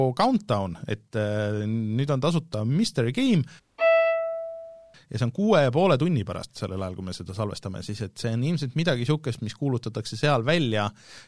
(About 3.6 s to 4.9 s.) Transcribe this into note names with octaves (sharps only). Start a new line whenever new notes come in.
E5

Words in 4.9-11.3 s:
ja see on kuue ja poole tunni pärast, sellel ajal, kui me seda salvestame, siis et see on ilmselt midagi niisugust, mis kuulutatakse seal välja